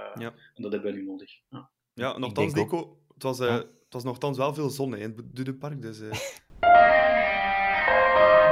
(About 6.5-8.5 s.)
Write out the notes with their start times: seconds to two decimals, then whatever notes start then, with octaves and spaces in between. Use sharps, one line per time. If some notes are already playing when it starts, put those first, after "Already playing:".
6.63 F5
6.74 A#3 D#5
6.89 C4
7.03 A#3
7.17 G3
7.73 D#4
7.81 C4
7.87 A#3 C5
8.16 G3 D#5
8.33 D#3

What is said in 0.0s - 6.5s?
ja. en dat hebben we nu nodig. Ja. Ja, nogthans, Nico, het was, uh, het was nogthans wel veel zon hè, in het Dudenpark. Dus, uh,